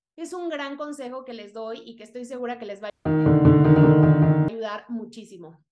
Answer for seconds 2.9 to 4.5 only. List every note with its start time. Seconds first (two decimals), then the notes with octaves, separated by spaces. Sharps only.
3.05 D#3
3.26 D3
3.45 D3
3.64 D#3
3.76 D#3
3.83 D3
4.03 D#3
4.22 D#3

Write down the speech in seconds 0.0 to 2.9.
es un gran consejo que les doy y que estoy segura que les va a